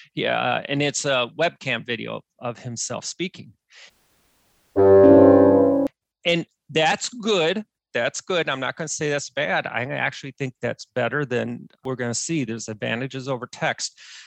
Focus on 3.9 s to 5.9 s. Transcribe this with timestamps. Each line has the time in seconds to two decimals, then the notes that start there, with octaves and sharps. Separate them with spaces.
4.77 G2
5.04 C#4 E4 C5